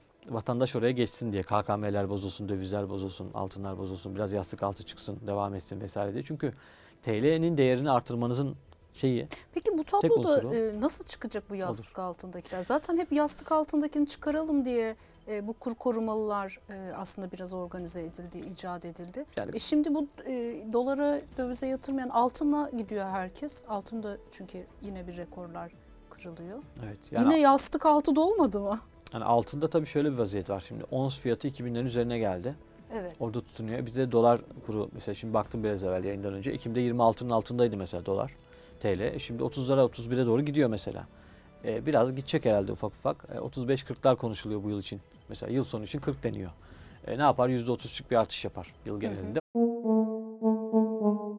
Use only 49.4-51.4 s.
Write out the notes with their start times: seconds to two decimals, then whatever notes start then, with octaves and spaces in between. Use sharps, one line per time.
49.55 A#3
49.84 A3
50.43 A3
50.73 A3
51.01 G#3